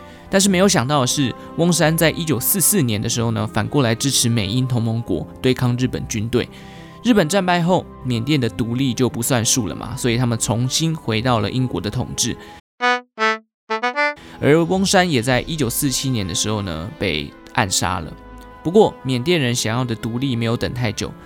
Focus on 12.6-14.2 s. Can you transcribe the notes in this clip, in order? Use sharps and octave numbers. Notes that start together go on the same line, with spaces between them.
B3
A3
A3
B3
D4